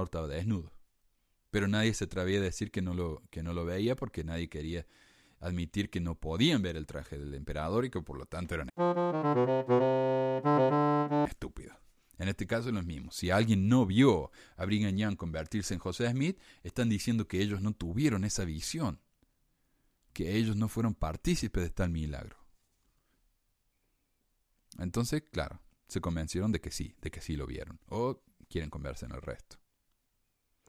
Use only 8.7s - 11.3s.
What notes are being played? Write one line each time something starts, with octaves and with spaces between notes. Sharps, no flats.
F3
F3
D#3
D3
B2
C3
B2
C3
D3
C3
D3
D3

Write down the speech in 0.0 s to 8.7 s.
estaba desnudo pero nadie se atrevía a decir que no lo, que no lo veía porque nadie quería admitir que no podían ver el traje del emperador y que por lo tanto eran